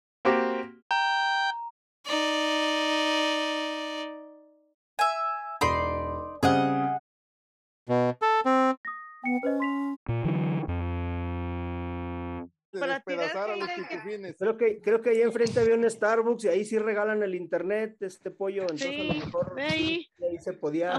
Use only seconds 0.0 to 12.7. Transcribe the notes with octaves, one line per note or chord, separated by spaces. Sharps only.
A#3 C4 F#4 G4
G5 A#5
D#4 D5
E5 G#5
E1 D#4 D5 B5 C6
C#3 G3 C4 G#4 D#5 F#5
B2
A4
C4
D#6 A#6
B3 G5 C#7
C#4 B4 C5 D#5
C6 B6 F7
A#2
D3 E3 F#3
F2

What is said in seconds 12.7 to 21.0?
para despedazar a los. Creo que, creo que ahí enfrente había un Starbucks y ahí sí regalan el internet, este pollo, entonces sí, a lo mejor ahí. ahí se podía.